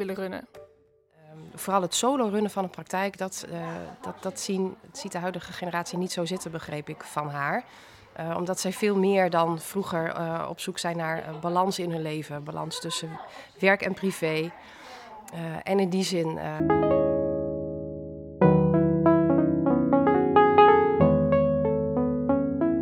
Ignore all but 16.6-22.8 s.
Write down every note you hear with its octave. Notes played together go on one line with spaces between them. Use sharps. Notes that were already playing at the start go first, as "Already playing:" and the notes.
Already playing: D#2 D#3 G#3 C#4 D#4 E4
G#4
D#5
C#5
E2 D#3 F#3 B4
E4
E4
C#4
D#4
C#4
B3
C#4
G#4
F#4
G#4
G#4
A4
E2 D#3 G#3 B3 C#5
C#5
A4
B3
C#4
E4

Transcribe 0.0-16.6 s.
willen runnen vooral het solo runnen van een praktijk, dat, uh, dat, dat, zien, ziet de huidige generatie niet zo zitten, begreep ik van haar. Uh, omdat zij veel meer dan vroeger uh, op zoek zijn naar balans in hun leven. Balans tussen werk en privé. en in die zin,